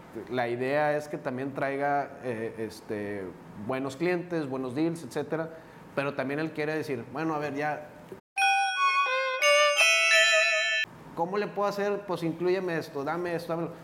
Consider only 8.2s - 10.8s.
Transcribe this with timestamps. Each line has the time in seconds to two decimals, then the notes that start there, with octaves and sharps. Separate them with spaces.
8.38 G5 F#6 D#7
8.78 C#6
9.09 C5
9.42 D5 C#7 F7
9.77 E5 D#7 E7 G7
10.11 A6 D7 G7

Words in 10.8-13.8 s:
¿cómo le puedo hacer? Pues incluyeme esto, dame esto, dámelo.